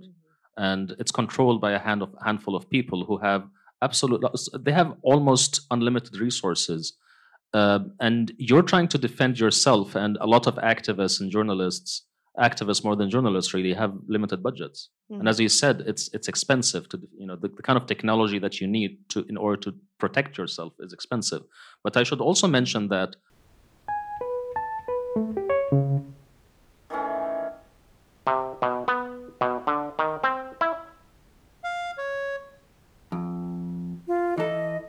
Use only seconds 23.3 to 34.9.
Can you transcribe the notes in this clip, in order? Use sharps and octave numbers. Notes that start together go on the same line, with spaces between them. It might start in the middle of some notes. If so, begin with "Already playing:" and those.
G#5
B4
A5
B4
A3
G4
C#5
C#3
D#3 E3 A3 C#4
C3
B2
B3
B2
D3
D#3
C4
E4
F5
C#5
F2
F4
E3 A4 D#5